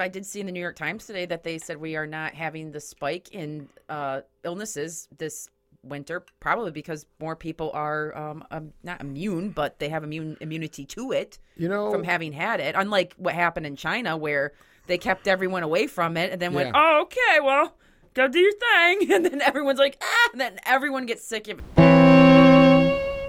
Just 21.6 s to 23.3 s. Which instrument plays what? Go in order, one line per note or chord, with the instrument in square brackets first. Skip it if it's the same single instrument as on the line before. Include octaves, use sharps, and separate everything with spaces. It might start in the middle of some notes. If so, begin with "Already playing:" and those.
[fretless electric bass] E3 [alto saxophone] C4 [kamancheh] C#5